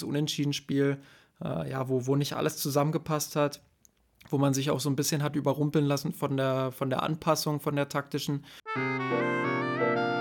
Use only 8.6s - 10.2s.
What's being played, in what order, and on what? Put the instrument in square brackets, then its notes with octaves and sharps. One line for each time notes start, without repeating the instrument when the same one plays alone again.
[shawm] A4
[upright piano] C3 [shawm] G#4
[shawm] F#4
[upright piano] F3 A#3 D4
[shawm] C5
[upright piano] C3 [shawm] C#5
[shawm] D5
[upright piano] F3 A#3 D4 [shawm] E5
[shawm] F5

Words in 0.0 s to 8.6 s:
Unentschieden-Spiel, äh, ja, wo, wo nicht alles zusammengepasst hat, wo man sich auch so ein bisschen hat überrumpeln lassen von der, von der Anpassung, von der taktischen,